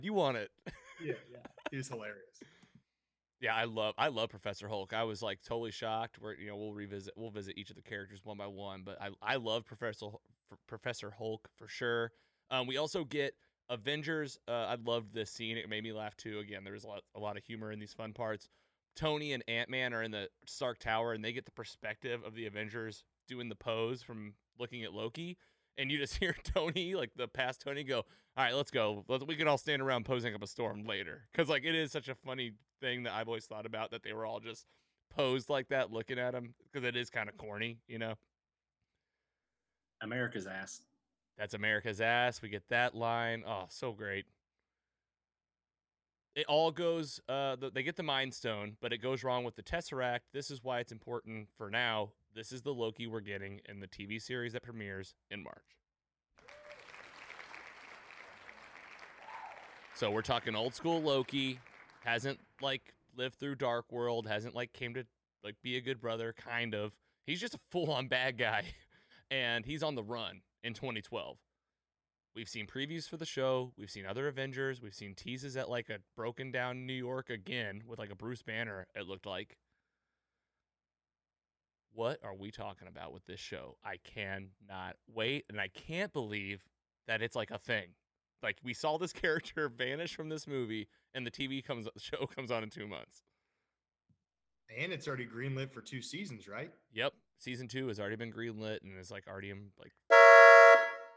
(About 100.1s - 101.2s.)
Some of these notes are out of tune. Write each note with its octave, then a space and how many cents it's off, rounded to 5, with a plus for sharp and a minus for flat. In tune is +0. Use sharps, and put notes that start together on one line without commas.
A#4 +0 C#5 +0 E5 +20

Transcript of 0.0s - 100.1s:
You want it. Yeah, yeah. He was hilarious. Yeah, I love I love Professor Hulk. I was like totally shocked. We're you know we'll revisit we'll visit each of the characters one by one, but I I love Professor Professor Hulk for sure. Um, we also get Avengers. Uh, I loved this scene. It made me laugh too. Again, there was a lot a lot of humor in these fun parts. Tony and Ant Man are in the Stark Tower, and they get the perspective of the Avengers doing the pose from looking at Loki. And you just hear Tony, like the past Tony, go, "All right, let's go. Let's, we can all stand around posing up a storm later." Because like it is such a funny thing that I've always thought about that they were all just posed like that, looking at him, because it is kind of corny, you know. America's ass. That's America's ass. We get that line. Oh, so great. It all goes. Uh, th- they get the Mind Stone, but it goes wrong with the Tesseract. This is why it's important for now. This is the Loki we're getting in the TV series that premieres in March. So we're talking old school Loki. Hasn't like lived through Dark World. Hasn't like came to like be a good brother. Kind of. He's just a full on bad guy, and he's on the run in 2012. We've seen previews for the show. We've seen other Avengers. We've seen teases at like a broken down New York again with like a Bruce Banner, it looked like. What are we talking about with this show? I cannot wait. And I can't believe that it's like a thing. Like we saw this character vanish from this movie and the TV comes the show comes on in two months. And it's already greenlit for two seasons, right? Yep. Season two has already been greenlit and is like already in like